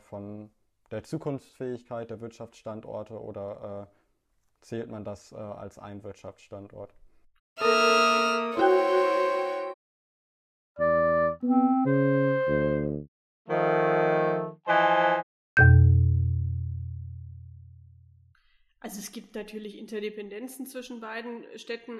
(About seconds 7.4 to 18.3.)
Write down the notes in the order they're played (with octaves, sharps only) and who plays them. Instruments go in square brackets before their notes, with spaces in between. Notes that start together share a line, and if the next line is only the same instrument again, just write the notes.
[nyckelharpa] A#3 D#6 [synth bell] A4 A#4 [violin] E5 F6
[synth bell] E4 F#4 G5 [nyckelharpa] C5 [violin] C#5
[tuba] E2 [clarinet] D5
[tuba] B3 [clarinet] C4
[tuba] C#3 [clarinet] C5
[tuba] D2
[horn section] D#3 F3 A3
E3 F3 C5 D#5 G#5 A5
[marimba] F2 B2 G6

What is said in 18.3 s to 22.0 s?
Also es gibt natürlich Interdependenzen zwischen beiden Städten.